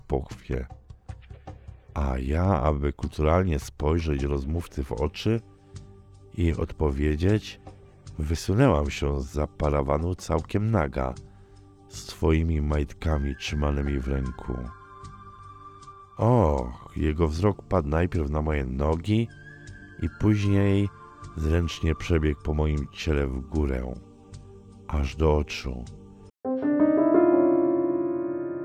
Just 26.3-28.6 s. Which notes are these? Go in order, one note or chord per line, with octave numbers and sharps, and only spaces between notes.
C4
D4
D#4
E4
F4
C#4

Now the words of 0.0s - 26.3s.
pochwie. A ja, aby kulturalnie spojrzeć rozmówcy w oczy i odpowiedzieć, wysunęłam się za parawanu całkiem naga, z twoimi majtkami trzymanymi w ręku. O, jego wzrok padł najpierw na moje nogi i później zręcznie przebiegł po moim ciele w górę, aż do oczu.